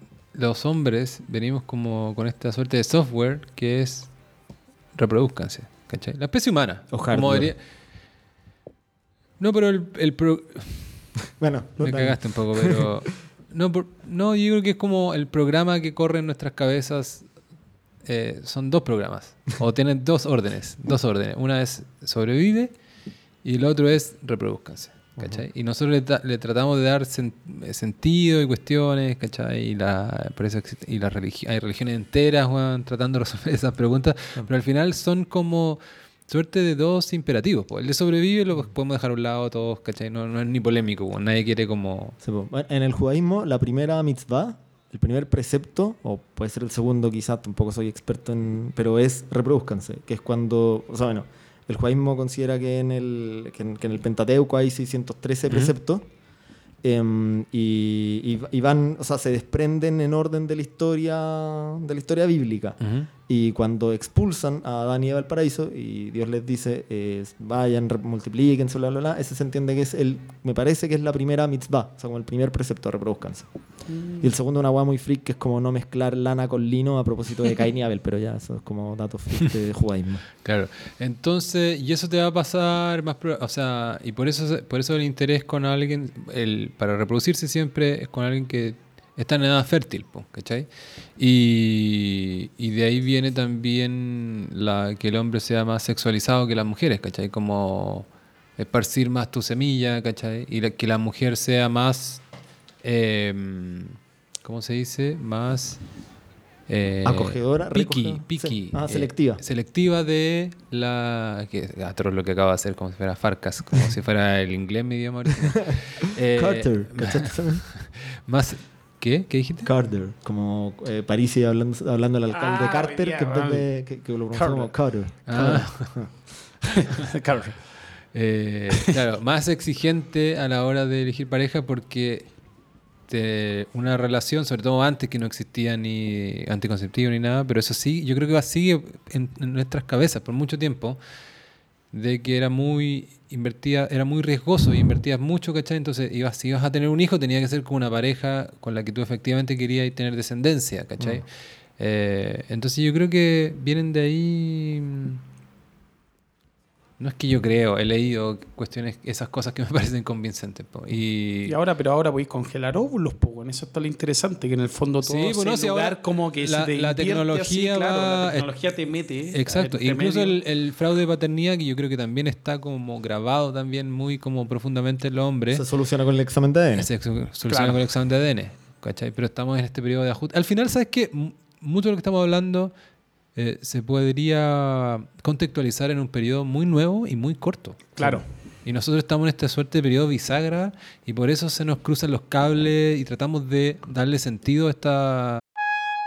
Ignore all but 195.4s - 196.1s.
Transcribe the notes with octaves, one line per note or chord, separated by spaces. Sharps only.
G#5